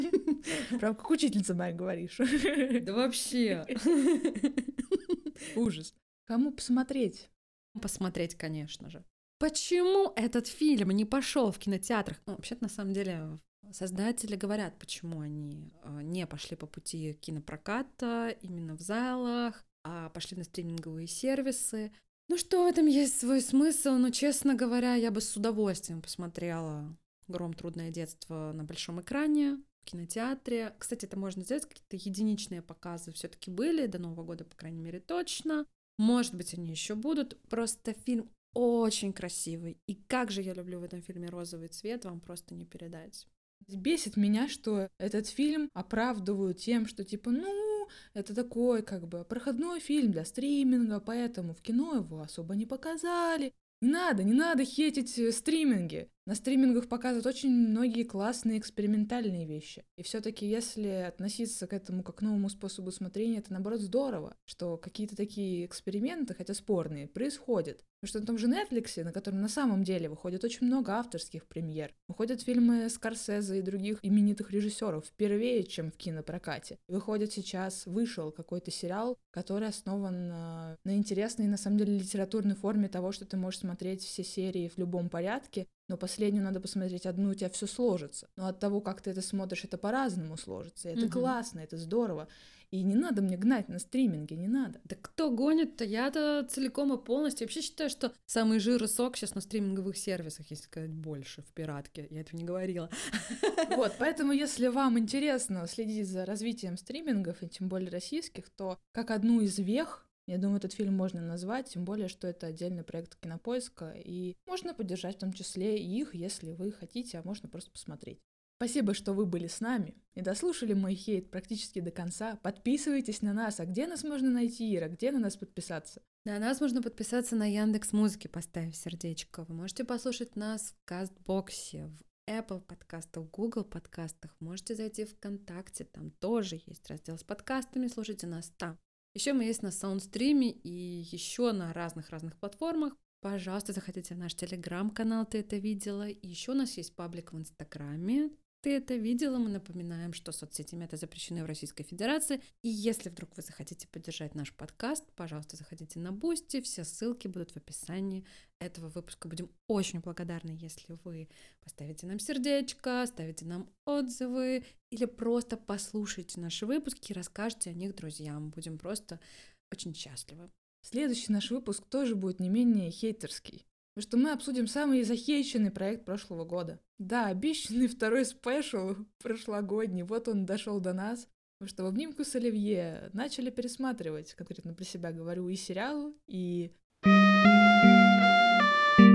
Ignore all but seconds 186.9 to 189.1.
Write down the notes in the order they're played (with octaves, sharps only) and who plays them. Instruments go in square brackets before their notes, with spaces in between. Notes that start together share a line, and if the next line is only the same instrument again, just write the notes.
[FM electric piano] G3 [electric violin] D#5
[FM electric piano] G#3 [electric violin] F5
[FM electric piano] G3 A#3
[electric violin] F5
D5
[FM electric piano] G3 A#3